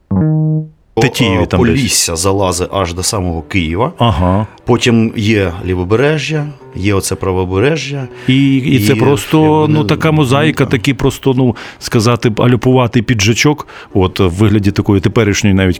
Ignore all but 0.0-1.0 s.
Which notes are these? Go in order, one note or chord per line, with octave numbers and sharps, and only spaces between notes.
G2
F#2
D#3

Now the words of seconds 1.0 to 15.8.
Тетіїві, там Полісся десь. залазить аж до самого Києва. Ага. Потім є лівобережжя, є оце правобережжя. І і це просто ну, така мозаїка, ну, такий просто, ну сказати, алюпуватий піджачок, от в вигляді такої теперішньої навіть